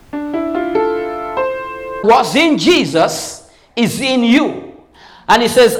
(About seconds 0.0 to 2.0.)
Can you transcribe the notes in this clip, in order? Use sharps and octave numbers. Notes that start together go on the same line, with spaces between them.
D4
E4
F4
A4
C5